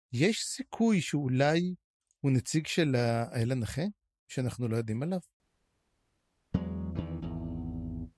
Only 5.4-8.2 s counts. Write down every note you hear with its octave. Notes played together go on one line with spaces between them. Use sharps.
E2 F#3 G#3
E2 D#3 E3
G#1 E2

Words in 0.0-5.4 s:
יש סיכוי שאולי הוא נציג של האל הנכה שאנחנו לא יודעים עליו.